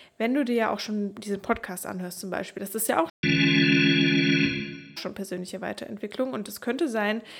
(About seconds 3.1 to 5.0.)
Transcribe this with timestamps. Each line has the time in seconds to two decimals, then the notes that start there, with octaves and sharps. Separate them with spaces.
3.23 D3 E3 G#3 C#4 F4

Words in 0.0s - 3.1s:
wenn du dir ja auch schon diesen Podcast anhörst zum Beispiel, das ist ja auch